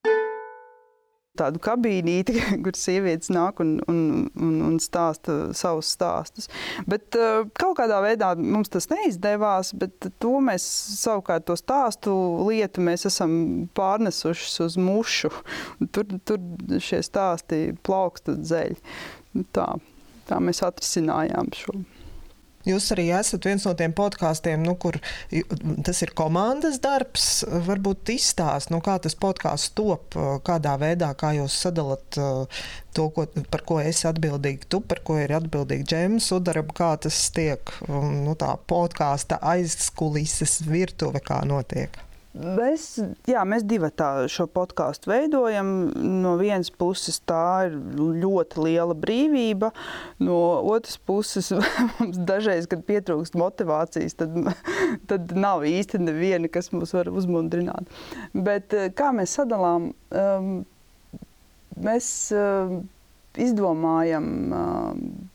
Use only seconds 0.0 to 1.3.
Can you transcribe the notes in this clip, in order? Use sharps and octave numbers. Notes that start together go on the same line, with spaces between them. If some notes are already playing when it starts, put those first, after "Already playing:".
A4 B4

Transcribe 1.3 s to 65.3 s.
tādu kabīnīti, kur sievietes nāk un, un, un, un stāsta savus stāstus. Bet uh, kaut kādā veidā mums tas neizdevās, bet to mēs savukārt to stāstu lietu mēs esam pārnesuši uz mušu. Tur, tur šie stāsti plaukst dzeļ. Tā, tā mēs atrisinājām šo. Jūs arī esat viens no tiem podkāstiem, nu, kur tas ir komandas darbs. Varbūt izstāst, nu, kā tas podkāsts top, kādā veidā, kā jūs sadalat to, ko, par ko es atbildīgi, tu par ko ir atbildīgi Džems Udarab, kā tas tiek, nu, tā podkāsta aizkulises virtuve, kā notiek. Mēs, jā, mēs divi šo podkāstu veidojam. No vienas puses tā ir ļoti liela brīvība, no otras puses mums dažreiz, kad pietrūkst motivācijas, tad, tad nav īsti neviena, kas mūs var uzmundrināt. Bet eh, kā mēs sadalām, um, mēs uh, izdomājam uh,